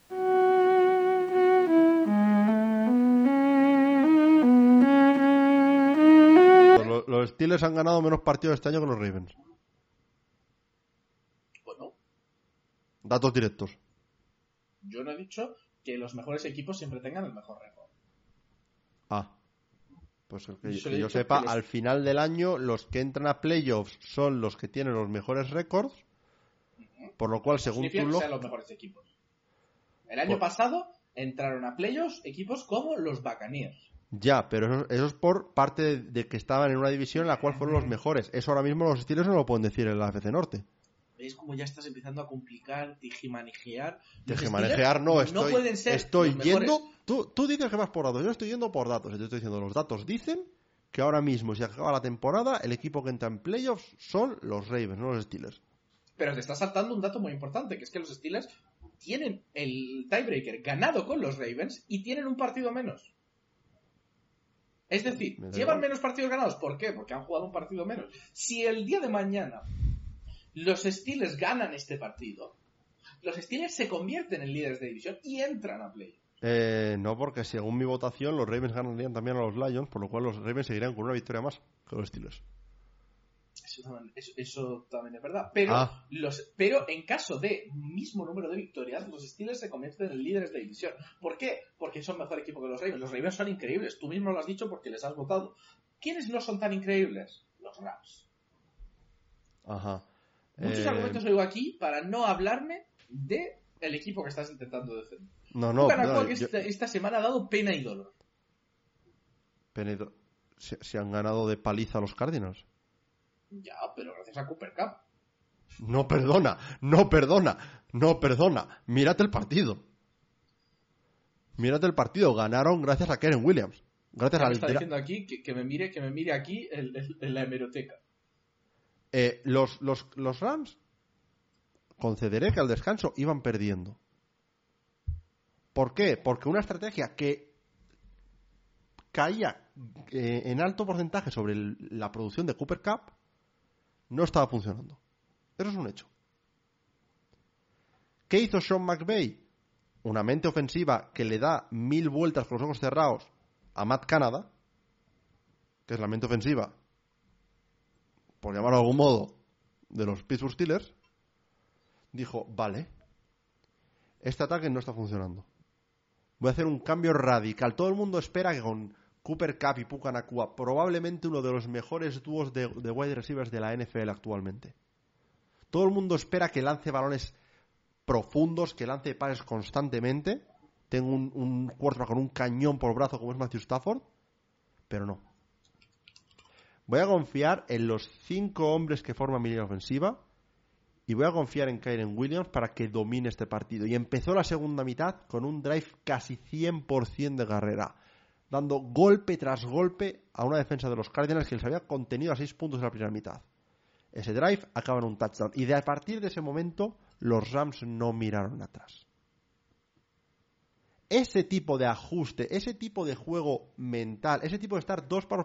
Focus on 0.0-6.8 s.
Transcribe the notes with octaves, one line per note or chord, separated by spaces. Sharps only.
F#4
F#4
E4
G#3
A3
B3
C#4
D#4
B3
C#4
C#4
D#4
F#4